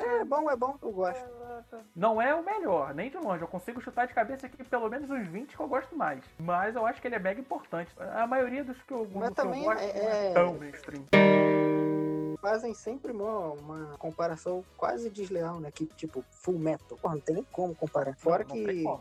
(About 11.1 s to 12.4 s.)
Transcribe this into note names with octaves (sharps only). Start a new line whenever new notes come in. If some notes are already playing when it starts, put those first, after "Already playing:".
D#3 G3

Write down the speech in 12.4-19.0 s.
Fazem sempre uma, uma comparação quase desleal, né? Que tipo, Full Metal. Porra, não tem nem como comparar. Fora não tem que